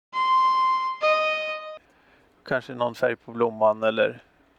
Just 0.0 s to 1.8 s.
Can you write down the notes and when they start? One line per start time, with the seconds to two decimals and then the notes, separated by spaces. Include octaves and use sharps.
0.13 C6
1.01 D#5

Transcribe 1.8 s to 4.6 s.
Kanske någon färg på blomman eller,